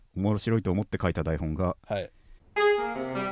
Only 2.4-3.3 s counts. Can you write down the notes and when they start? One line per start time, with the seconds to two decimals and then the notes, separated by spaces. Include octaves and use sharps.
2.56 G#4
2.78 A#3
2.95 C3
3.14 G3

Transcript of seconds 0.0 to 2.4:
面白いと思って書いた台本が。はい。